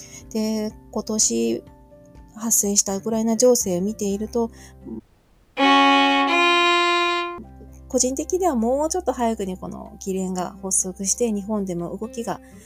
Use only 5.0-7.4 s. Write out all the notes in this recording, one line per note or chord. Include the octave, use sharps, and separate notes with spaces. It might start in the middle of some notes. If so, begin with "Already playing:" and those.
C#4 F#4
F4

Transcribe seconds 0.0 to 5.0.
で、今年発生したウクライナ情勢を見ていると、